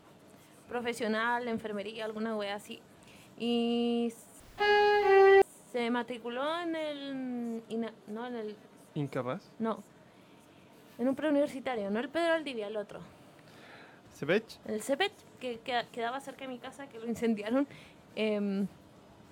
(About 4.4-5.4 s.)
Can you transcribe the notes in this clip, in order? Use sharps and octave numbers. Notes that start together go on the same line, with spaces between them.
G#4
G4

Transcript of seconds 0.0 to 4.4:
profesional, enfermería, alguna wea así. Y